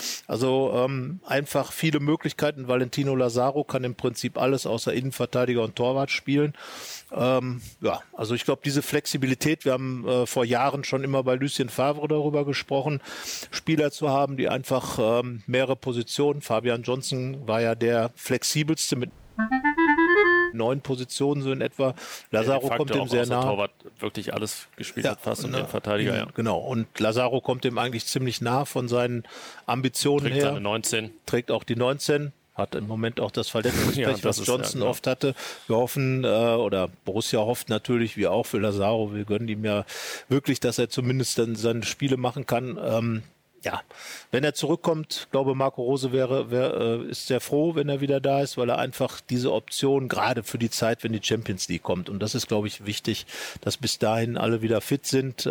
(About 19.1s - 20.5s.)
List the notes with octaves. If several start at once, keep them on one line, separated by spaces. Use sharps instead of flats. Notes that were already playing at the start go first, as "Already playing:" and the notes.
A3
C4
D4
E4
D4
E4
F4
G#4
F4